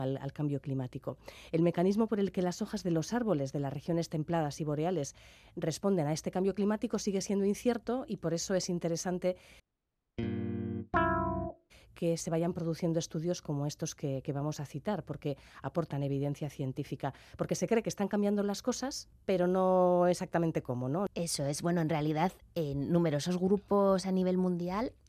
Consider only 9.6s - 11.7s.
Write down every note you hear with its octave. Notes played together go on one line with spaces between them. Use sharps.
G2 A#2
C2 F#2 E4 F4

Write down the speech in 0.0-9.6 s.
Al, cambio climático. El mecanismo por el que las hojas de los árboles de las regiones templadas y boreales responden a este cambio climático sigue siendo incierto y por eso es interesante